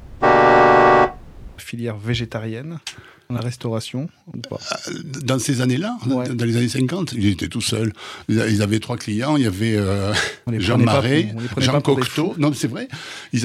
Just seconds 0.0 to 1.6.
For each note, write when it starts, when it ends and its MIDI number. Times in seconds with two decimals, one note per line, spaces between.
0.22 1.04 47
0.22 1.04 50
0.22 1.04 58
0.22 1.04 66
0.22 1.04 67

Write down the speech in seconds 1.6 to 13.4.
filière végétarienne, dans la restauration ou pas? Dans ces années-là, Ouais. dans les années 50, ils étaient tout seuls. Ils avaient trois clients. Il y avait euh, Jean Marais, pour- Jean Cocteau. Non, mais c'est vrai. Ils,